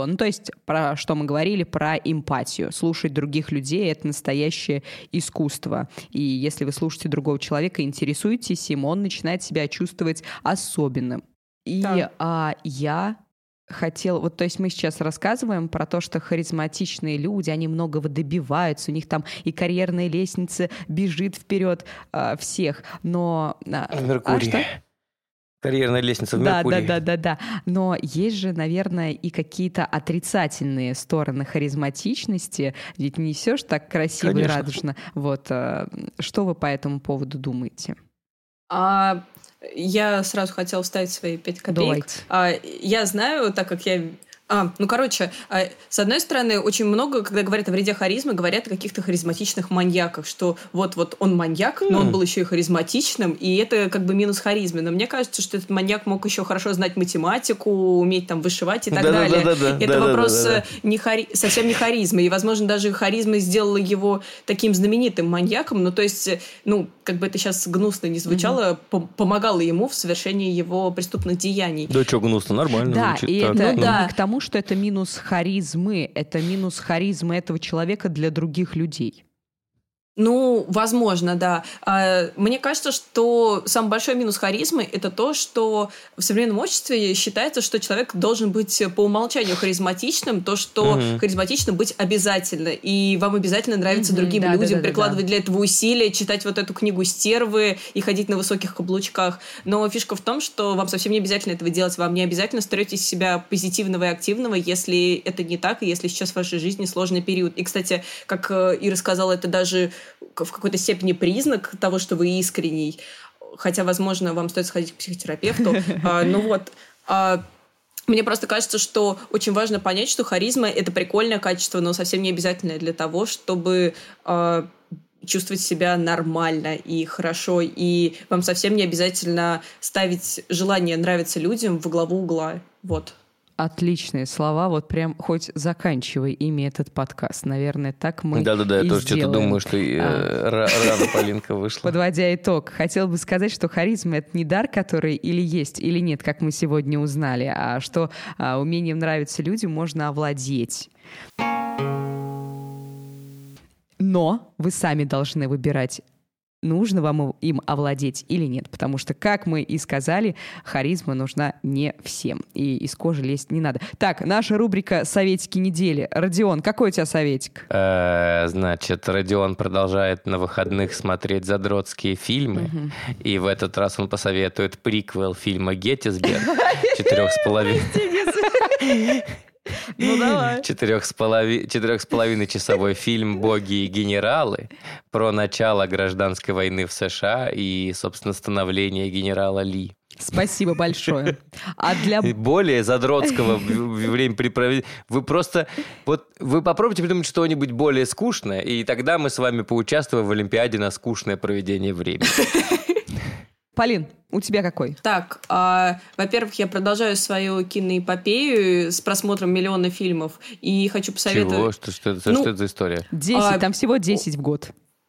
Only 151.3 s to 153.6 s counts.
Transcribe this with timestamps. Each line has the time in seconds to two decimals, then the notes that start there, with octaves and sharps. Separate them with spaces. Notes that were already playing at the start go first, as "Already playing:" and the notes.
151.39 A#3 C#4 C#5
151.78 C#3